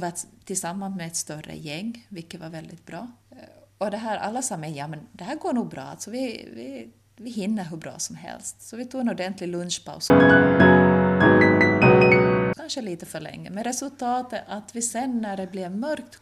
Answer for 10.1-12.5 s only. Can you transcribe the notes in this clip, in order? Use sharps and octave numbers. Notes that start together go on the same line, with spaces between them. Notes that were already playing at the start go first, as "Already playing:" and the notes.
Already playing: G#1 F#2 C#3 B3
G#6
F#6
F#2 C#3 F#3 B3 G#6
G#1 G#2 F#3 B3 G#6
B6
B6
C#2 B2 F#3 B3 D#7
D#7
C#7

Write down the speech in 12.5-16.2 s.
kanske lite för länge. Men resultatet att vi sen när det blev mörkt